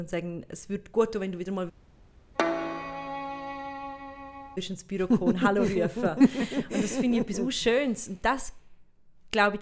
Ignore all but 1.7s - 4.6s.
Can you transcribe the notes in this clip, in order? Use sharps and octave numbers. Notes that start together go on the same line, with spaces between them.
E3 C#4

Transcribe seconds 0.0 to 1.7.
und sagen, es würde gut tun, wenn du wieder mal